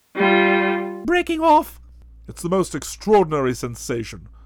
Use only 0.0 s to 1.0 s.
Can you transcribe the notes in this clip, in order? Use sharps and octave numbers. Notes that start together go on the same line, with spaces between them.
G3 F4